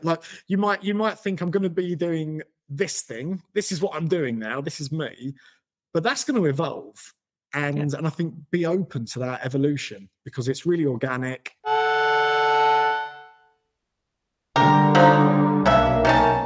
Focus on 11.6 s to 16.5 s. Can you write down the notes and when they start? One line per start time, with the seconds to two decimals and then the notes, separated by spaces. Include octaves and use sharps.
11.66 A4 F#5
14.56 D3 G3 G4 A#4
14.95 F3 F#3 D#4
15.66 B1 C#3 A#3 D4 E5
16.05 D#3 C#4 A5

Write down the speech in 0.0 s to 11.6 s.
like you might you might think I'm going to be doing this thing. This is what I'm doing now. This is me, but that's going to evolve. And and I think be open to that evolution because it's really organic